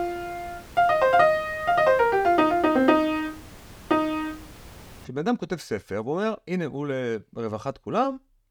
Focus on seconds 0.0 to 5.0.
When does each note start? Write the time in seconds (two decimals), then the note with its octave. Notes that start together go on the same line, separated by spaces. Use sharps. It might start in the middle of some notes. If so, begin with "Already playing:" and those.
Already playing: F4
0.77 F5
0.89 D#5
1.02 C5
1.13 F5
1.19 D#5
1.67 F5
1.78 D#5
1.87 C5
1.99 A#4
2.12 G4
2.25 F4
2.38 D#4
2.50 F4
2.64 D#4
2.75 C4
2.88 D#4
3.91 D#4